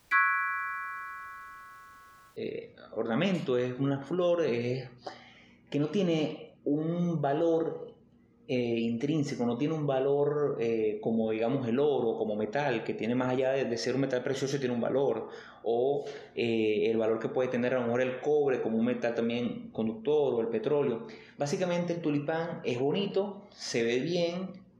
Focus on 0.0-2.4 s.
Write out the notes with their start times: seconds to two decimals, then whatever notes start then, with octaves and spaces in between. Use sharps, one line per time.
0.11 C#6 E6 F#6 G#6 B6 D7